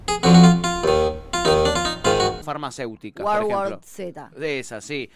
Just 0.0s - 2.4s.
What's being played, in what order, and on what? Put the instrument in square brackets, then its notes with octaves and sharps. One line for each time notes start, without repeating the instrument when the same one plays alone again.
[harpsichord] G#4
F2 D3 F3 F#4
F#4
F4
F4
D#2 D#3
F4
D#2 D#3 D#4
D4
F4
D#4
G#2 D#3 F4
F#4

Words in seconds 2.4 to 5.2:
farmacéutica. War World Z. De esa, sí.